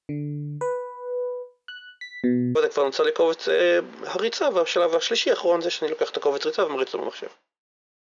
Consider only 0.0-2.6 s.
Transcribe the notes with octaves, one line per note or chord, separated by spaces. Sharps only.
D3
B4
F#6
B6
B2